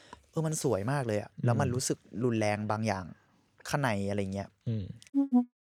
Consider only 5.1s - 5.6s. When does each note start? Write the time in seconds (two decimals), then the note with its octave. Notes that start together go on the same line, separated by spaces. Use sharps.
5.14 C#4
5.32 B3